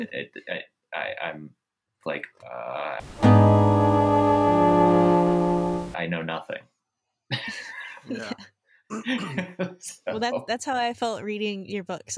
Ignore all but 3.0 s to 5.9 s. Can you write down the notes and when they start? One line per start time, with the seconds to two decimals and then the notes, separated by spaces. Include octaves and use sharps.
3.23 G#2 B3 D4 D#4 G#4
4.48 F3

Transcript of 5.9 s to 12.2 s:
i know nothing. Yeah so. Well, that's that's how I felt reading your books.